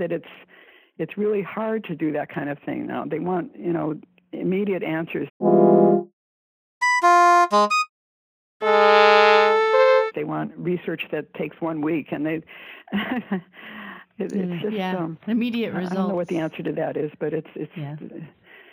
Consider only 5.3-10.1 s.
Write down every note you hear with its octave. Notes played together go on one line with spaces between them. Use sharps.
E3 G3 G#3 B3 F4
B5
F4
G#3
D#6
G#3 A4
C5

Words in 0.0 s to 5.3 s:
that it's it's really hard to do that kind of thing now. They want, you know, immediate answers.